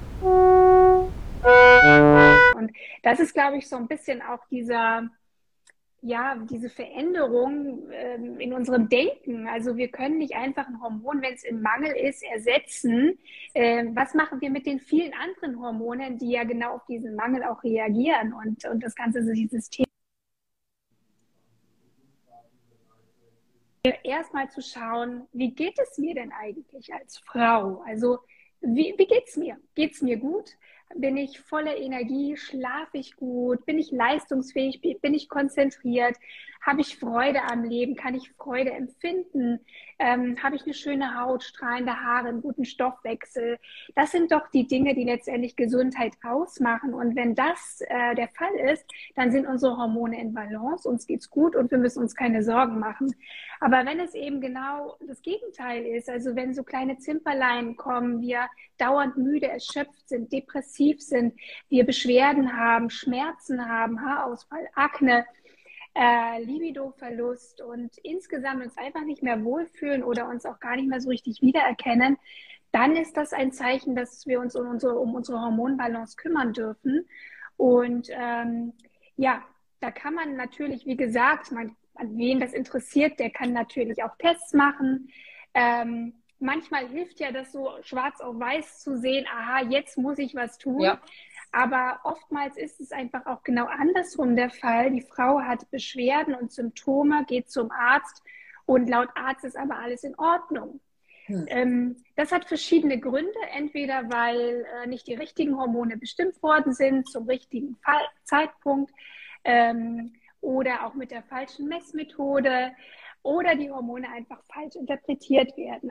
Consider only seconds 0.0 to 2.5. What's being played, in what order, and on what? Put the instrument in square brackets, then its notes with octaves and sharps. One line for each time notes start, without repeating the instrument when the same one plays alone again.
[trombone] F#4
[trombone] B4 [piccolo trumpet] F#5
[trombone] D3
[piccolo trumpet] B4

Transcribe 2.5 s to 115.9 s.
Und das ist, glaube ich, so ein bisschen auch dieser, ja, diese Veränderung ähm, in unserem Denken. Also wir können nicht einfach ein Hormon, wenn es im Mangel ist, ersetzen. Ähm, was machen wir mit den vielen anderen Hormonen, die ja genau auf diesen Mangel auch reagieren und, und das ganze System erstmal zu schauen, wie geht es mir denn eigentlich als Frau? Also wie, wie geht's mir? Geht's mir gut? Bin ich voller Energie, schlafe ich gut, bin ich leistungsfähig, bin ich konzentriert, habe ich Freude am Leben, kann ich Freude empfinden, ähm, habe ich eine schöne Haut, strahlende Haare, einen guten Stoffwechsel. Das sind doch die Dinge, die letztendlich Gesundheit ausmachen. Und wenn das äh, der Fall ist, dann sind unsere Hormone in Balance, uns geht's gut und wir müssen uns keine Sorgen machen. Aber wenn es eben genau das Gegenteil ist, also wenn so kleine Zimperlein kommen, wir dauernd müde, erschöpft sind, depressiv, depressiv sind, wir Beschwerden haben, Schmerzen haben, Haarausfall, Akne, äh, Libidoverlust und insgesamt uns einfach nicht mehr wohlfühlen oder uns auch gar nicht mehr so richtig wiedererkennen, dann ist das ein Zeichen, dass wir uns um unsere, um unsere Hormonbalance kümmern dürfen. Und ähm, ja, da kann man natürlich, wie gesagt, man, an wen das interessiert, der kann natürlich auch Tests machen. Ähm, manchmal hilft ja das so schwarz auf weiß zu sehen, aha, jetzt muss ich was tun. Ja. Aber oftmals ist es einfach auch genau andersrum der Fall. Die Frau hat Beschwerden und Symptome, geht zum Arzt und laut Arzt ist aber alles in Ordnung. Hm. Ähm, das hat verschiedene Gründe. Entweder weil äh, nicht die richtigen Hormone bestimmt worden sind zum richtigen Zeitpunkt ähm, oder auch mit der falschen Messmethode oder die Hormone einfach falsch interpretiert werden.